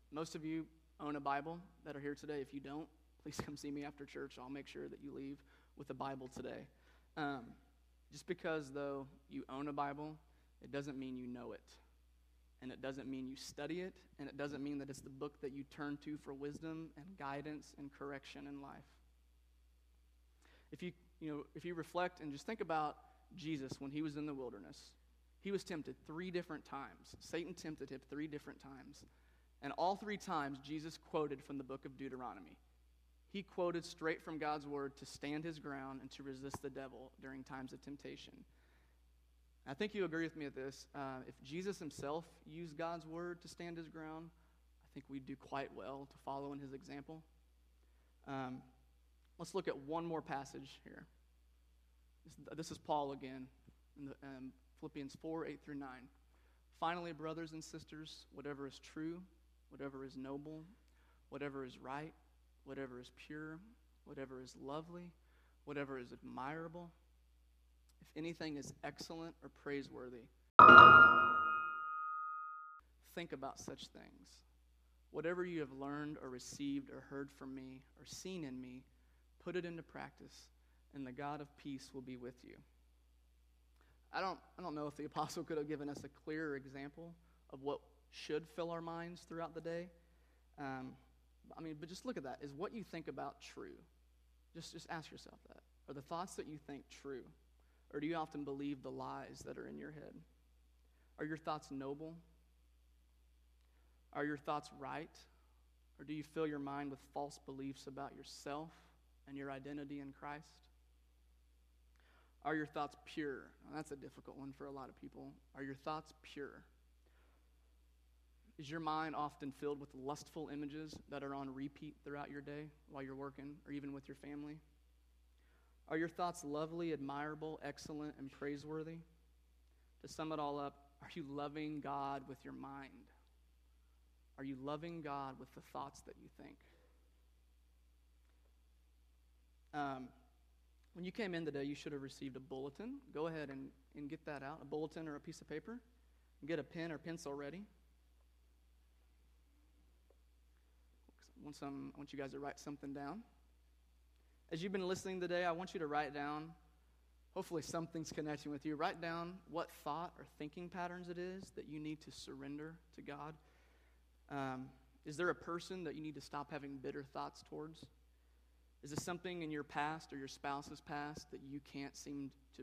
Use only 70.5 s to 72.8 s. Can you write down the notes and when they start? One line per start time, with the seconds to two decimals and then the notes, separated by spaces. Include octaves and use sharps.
70.59 D#6
70.69 F6
70.78 D#6